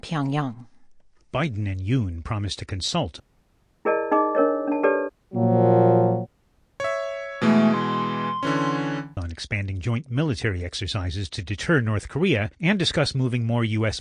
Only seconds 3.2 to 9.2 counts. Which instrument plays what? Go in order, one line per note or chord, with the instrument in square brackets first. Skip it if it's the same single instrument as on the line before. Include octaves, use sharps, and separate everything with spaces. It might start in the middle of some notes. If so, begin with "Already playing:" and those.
[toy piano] E4 G#4 A#4 D5 D#5 A5
D#4 G#4 D#5 D6
D4 A#4 C#5 D#5
D4 A5
G4 A4 B4 C#5 D5 A5
[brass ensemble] A#2 F3 F#3
[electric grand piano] C#5 E5
[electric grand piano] B2 E3 G#3 [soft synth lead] A3
[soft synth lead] C6
[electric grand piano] D3 E3 C#4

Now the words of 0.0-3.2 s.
Pyongyang. Biden and Yoon promised to consult